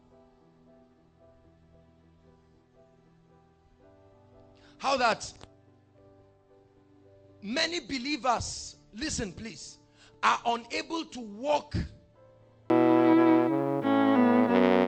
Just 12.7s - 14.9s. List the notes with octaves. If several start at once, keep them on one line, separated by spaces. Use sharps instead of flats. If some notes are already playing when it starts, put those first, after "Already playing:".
Already playing: B2 E4
B2
C#3
A2 C#4
B3
F#2 B3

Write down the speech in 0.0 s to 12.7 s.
how that many believers listen please are unable to walk